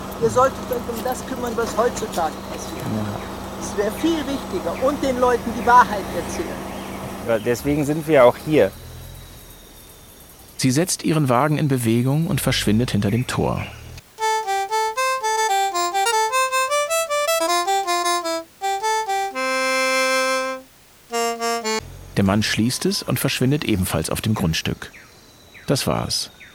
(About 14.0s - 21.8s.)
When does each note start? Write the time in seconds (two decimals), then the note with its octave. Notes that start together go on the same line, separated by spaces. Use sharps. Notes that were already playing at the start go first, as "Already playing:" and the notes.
14.21 A4
14.46 G4
14.71 A4
14.97 C5
15.23 A4
15.37 A4
15.49 G4
15.74 F4
15.93 G4
16.06 A#4
16.12 A4
16.32 C5
16.51 C5
16.70 D5
16.89 E5
17.09 D5
17.27 E5
17.41 E4
17.48 F4
17.67 G4
17.86 F4
18.04 F4
18.24 E4
18.63 G4
18.82 A4
19.08 G4
19.34 C4
21.13 A#3
21.38 A#3
21.64 A3